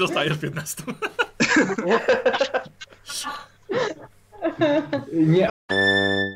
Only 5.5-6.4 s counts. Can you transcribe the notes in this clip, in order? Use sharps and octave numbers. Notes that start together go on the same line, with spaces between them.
G2 A6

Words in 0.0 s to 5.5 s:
dostajesz 15. Nie,